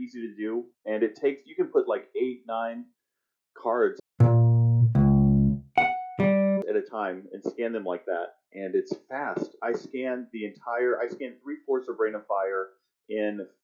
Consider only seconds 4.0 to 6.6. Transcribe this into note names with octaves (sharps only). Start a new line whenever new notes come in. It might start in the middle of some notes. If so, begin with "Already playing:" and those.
A#2
C#2
F#5
G3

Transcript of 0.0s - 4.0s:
easy to do, and it takes you can put like eight, nine cards